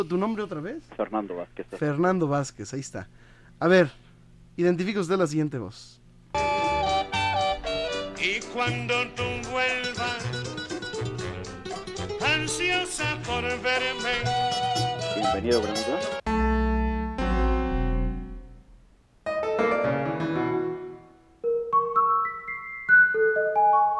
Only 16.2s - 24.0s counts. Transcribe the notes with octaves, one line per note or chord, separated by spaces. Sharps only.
B1 A3 A5
A1 F#3 C4
E1
D#5
A4
A#3
D5
C#3
E3
E3
B2
A#4
C#6
E6
B6
C7
F#6
A4
D#5
G#5
C#6